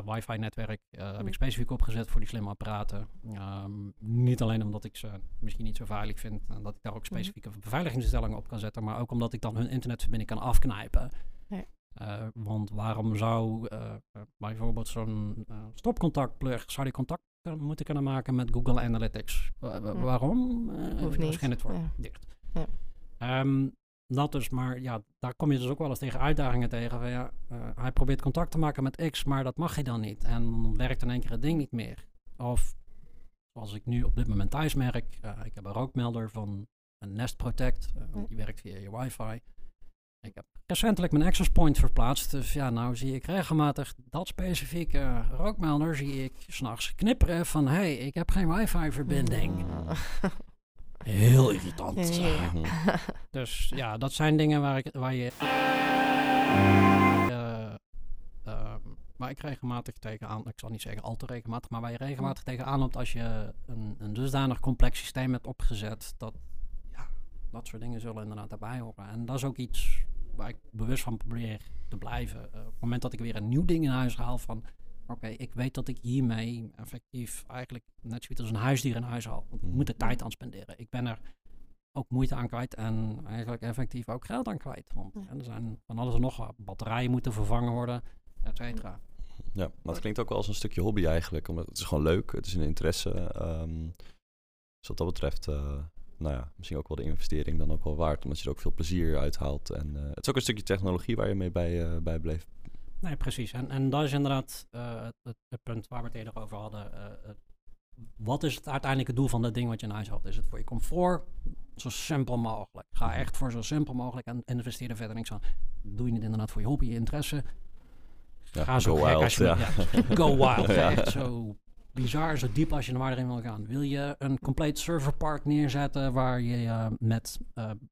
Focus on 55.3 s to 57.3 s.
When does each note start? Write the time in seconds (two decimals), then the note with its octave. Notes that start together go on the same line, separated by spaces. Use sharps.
55.42 D3 C4
56.48 G2 F4